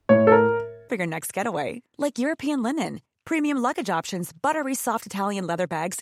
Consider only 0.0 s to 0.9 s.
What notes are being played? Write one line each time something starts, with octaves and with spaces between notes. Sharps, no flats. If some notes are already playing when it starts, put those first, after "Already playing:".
A2 C#5
A4
A#4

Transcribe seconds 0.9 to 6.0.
for your next getaway, like European linen, premium luggage options, buttery soft Italian leather bags,